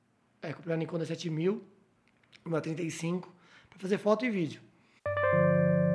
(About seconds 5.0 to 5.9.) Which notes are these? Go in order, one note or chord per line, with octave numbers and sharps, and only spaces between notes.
G2 D5
D5
C5
D3 F3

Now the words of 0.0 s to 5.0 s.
é, comprei uma Nikon D7000, uma 35, para fazer foto e vídeo.